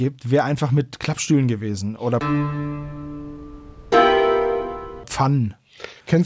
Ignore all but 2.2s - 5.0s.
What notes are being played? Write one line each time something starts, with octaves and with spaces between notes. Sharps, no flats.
D3
B3 E4 F4 G4 A#4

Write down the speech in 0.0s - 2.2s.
gibt, wäre einfach mit Klappstühlen gewesen oder